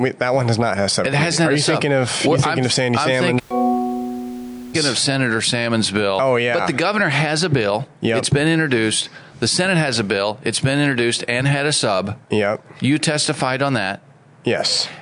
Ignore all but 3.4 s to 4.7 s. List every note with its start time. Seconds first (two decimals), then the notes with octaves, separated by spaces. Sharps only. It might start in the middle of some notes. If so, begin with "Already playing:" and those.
3.50 B3 F#4 B4 C5 F#5 C#6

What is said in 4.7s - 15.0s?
thinking of Senator Salmon's bill. Oh, yeah. But the governor has a bill. Yep. It's been introduced. The Senate has a bill. It's been introduced and had a sub. Yep. You testified on that. Yes.